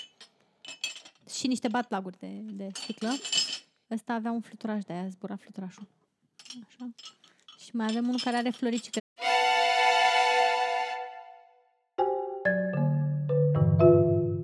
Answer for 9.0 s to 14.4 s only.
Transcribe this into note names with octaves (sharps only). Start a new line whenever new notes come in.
B4 F5 F#5 A5
F#4 G4 C5 G5 G#5
F#3 D5 G#6 A6
D3 A#3
D3 B4
E2 G2 A#2 C#3 E3
G#2 F4 B4 E5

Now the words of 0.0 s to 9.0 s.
Și niște batplaguri de, de sticlă. Ăsta avea un fluturaj de aia, zbura fluturașul. Așa. Și mai avem unul care are floricică.